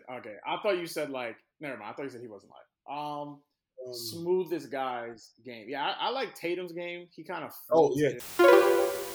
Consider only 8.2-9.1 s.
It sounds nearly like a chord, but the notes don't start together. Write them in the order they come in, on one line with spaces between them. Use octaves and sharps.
F4 C#5 B4 G4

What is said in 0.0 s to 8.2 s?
okay. I thought you said like never mind. I thought you said he wasn't like um Um, smoothest guy's game. Yeah, I, I like Tatum's game. He kind of oh yeah, and